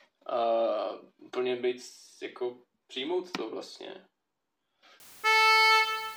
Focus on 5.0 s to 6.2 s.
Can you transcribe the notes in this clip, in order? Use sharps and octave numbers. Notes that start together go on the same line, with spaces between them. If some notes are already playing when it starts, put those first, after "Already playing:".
A4